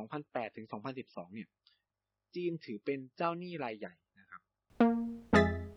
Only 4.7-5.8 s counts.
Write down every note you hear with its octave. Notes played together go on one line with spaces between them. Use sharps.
A#3
F2 G#3 G#4 E5 A6 B6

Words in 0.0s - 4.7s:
2008 ถึง 2012 เนี่ย จีนถือเป็นเจ้าหนี้รายใหญ่นะครับ